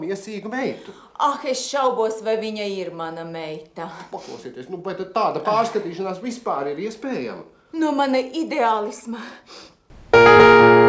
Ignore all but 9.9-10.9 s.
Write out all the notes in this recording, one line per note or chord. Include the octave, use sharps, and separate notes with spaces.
A#2 A#4
G#4
A#2 A#4
A#2